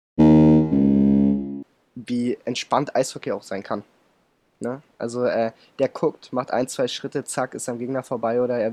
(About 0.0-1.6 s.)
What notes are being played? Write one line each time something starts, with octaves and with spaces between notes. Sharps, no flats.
D#2
C#2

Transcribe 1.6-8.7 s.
wie entspannt Eishockey auch sein kann. Ne? Also äh, der guckt, macht ein, zwei Schritte, zack, ist am Gegner vorbei oder er